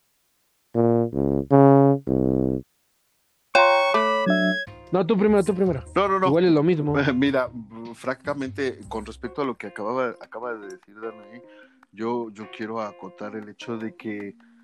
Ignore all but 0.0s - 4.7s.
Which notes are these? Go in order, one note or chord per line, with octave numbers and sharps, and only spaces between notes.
A#2
C#2
C#3
C2
F4 C#5 G5 A#5 C#6
A3 B5 D6
F#3 D4 E5 G#6